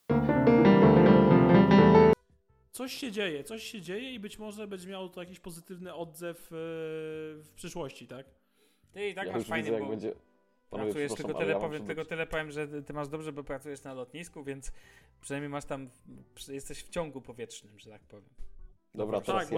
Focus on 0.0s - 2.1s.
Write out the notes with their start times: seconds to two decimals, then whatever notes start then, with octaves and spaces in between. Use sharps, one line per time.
0.10 D2 A#3
0.29 D4
0.35 C3
0.47 A#3
0.58 E3
0.65 G3
0.82 D2 A3
0.96 F3
1.06 D2 G3
1.31 C3 F3
1.49 F3
1.54 E1 G3
1.71 G3
1.78 E2 A3
1.95 A4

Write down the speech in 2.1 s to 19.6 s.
coś się dzieje, coś się dzieje i być może będzie miało to jakiś pozytywny odzew y, w przyszłości, tak? Ty i tak ja masz fajnie, widzę, bo... Będzie... pracujesz, tylko tyle, ja powiem, tylko tyle powiem, że ty masz dobrze, bo pracujesz na lotnisku, więc przynajmniej masz tam, jesteś w ciągu powietrznym, że tak powiem. Dobra, teraz Tak, ja.